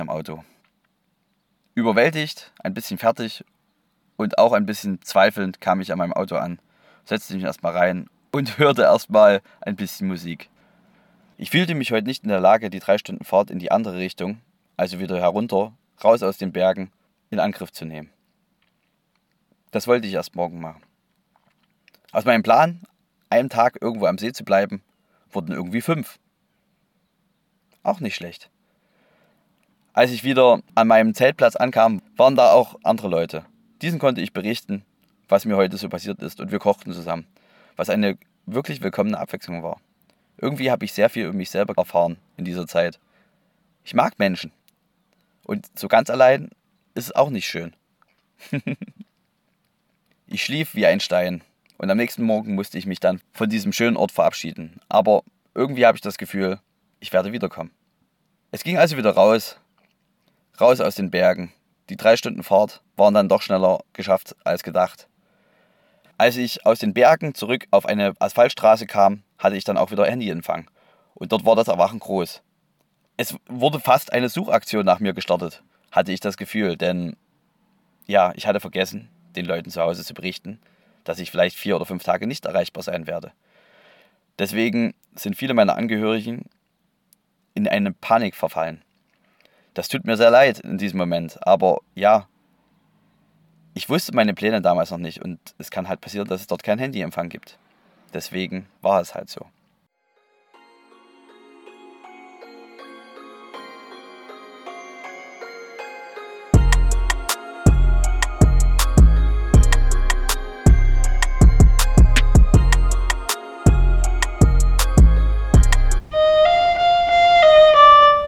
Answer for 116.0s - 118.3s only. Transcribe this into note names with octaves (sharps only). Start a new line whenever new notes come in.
D#5
F5
F5
F5
D#5
D5